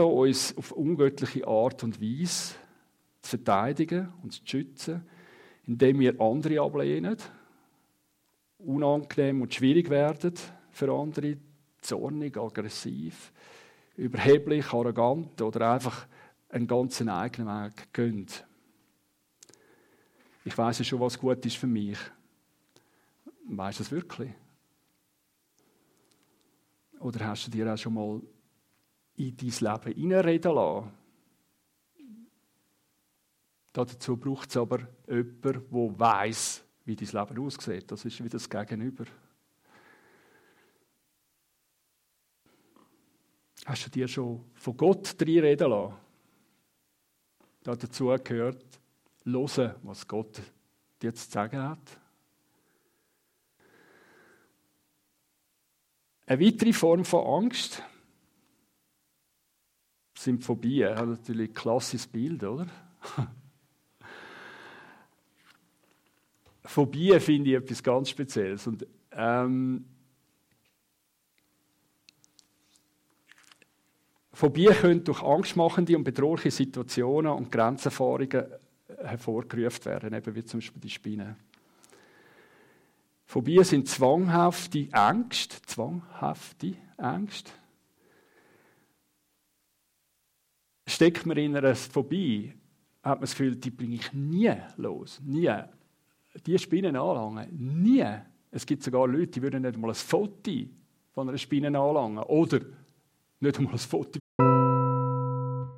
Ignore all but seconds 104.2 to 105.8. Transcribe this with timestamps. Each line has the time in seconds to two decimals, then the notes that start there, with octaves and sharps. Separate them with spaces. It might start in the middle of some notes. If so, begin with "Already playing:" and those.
104.39 C3 B4 B5 E6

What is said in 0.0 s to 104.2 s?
uns auf ungöttliche Art und Weise zu verteidigen und zu schützen, indem wir andere ablehnen, unangenehm und schwierig werden für andere, zornig, aggressiv, überheblich, arrogant oder einfach einen ganz eigenen Weg gehen. Ich weiß ja schon, was gut ist für mich. Weißt du das wirklich? Oder hast du dir auch schon mal in dein Leben hineinreden lassen? Dazu braucht es aber jemanden, der weiß, wie dein Leben aussieht. Das ist wie das Gegenüber. Hast du dir schon von Gott reden lassen? Dazu gehört, hören, was Gott dir zu sagen hat. Eine weitere Form von Angst sind Phobien. Das ist natürlich ein klassisches Bild, oder? Phobien finde ich etwas ganz Spezielles. Und, ähm, Phobien können durch angstmachende und bedrohliche Situationen und Grenzerfahrungen hervorgerufen werden, eben wie zum Beispiel die Spinnen. Phobien sind zwanghafte Ängste, zwanghafte Ängste. Steckt man in einer Phobie, hat man das Gefühl, die bringe ich nie los, nie. Die Spinnen anlangen, nie. Es gibt sogar Leute, die würden nicht mal ein Foto von einer Spinne anlangen oder nicht einmal ein Foto